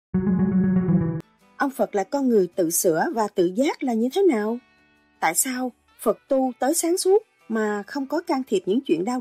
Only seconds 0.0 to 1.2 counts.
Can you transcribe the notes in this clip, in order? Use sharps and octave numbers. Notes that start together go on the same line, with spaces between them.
F#3
G#3
F#3
F#3
F#3
F#3
E3
E3